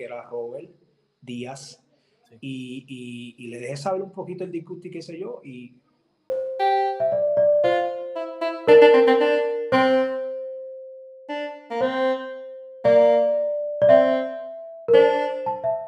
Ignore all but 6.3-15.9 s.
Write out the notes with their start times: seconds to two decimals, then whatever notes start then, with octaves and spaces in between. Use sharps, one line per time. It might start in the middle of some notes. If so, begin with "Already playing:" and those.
Already playing: C5
6.60 G4
7.00 E5
7.12 D5
7.37 D5
7.64 F4 C5
8.16 E4
8.41 E4
8.67 D4 A#4
8.81 D4
8.94 C4
9.07 C4
9.20 D4
9.72 C4 C5
11.29 D4
11.70 A#3
11.81 C4 C5
12.85 A#3 D5
13.82 D5
13.89 C4 E5
14.88 A#4
14.94 D4 C5
15.46 A5
15.64 E5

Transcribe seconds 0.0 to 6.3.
era Robert Díaz. Y, y, y, le dejé saber un poquito el disgusto y qué sé yo, y